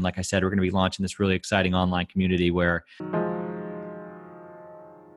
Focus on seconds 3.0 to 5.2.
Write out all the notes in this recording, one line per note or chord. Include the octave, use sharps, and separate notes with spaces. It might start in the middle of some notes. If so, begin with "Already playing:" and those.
Already playing: D#3 F#3
F3 G#3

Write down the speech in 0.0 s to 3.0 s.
Like i said we're going to be launching this really exciting online community where